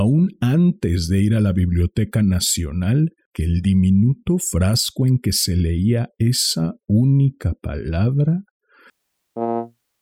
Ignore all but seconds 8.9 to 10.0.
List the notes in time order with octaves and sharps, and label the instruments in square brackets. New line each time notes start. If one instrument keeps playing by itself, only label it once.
[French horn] A#2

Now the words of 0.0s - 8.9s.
aún antes de ir a la Biblioteca Nacional, que el diminuto frasco en que se leía esa única palabra,